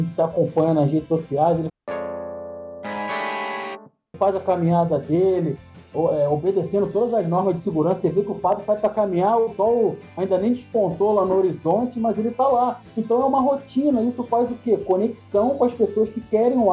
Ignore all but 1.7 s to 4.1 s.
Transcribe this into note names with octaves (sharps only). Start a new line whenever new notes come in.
F2 G#3 C#5 D5
G#2 G#5 B5
G#3 A3 D4 G4 C#5